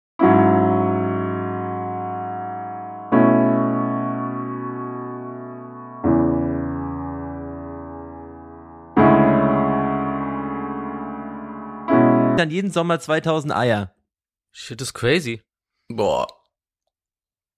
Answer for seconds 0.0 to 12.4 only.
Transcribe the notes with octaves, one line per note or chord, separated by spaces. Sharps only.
G#2 F#3 C#4 E4
B2 A3 C#4 E4
E2 C#3 E3
D2 C#3 G#3 C#4 E4
B2 G#3 C#4 E4